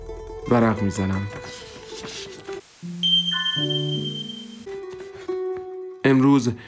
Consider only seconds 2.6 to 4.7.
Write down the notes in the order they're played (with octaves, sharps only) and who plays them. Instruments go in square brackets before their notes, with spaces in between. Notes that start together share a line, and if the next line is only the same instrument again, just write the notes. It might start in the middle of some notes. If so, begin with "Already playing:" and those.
[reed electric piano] F3
[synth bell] G7
[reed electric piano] C6 F#6 A6
D3 D4 F#4
G#3 A#3